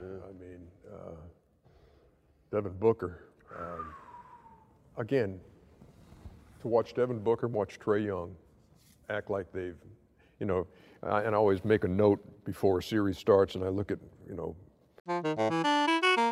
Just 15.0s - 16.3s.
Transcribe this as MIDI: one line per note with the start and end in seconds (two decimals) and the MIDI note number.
15.09 15.19 53
15.24 15.32 51
15.37 15.49 45
15.50 15.60 52
15.64 15.86 62
15.88 15.97 64
16.03 16.17 66
16.17 16.29 58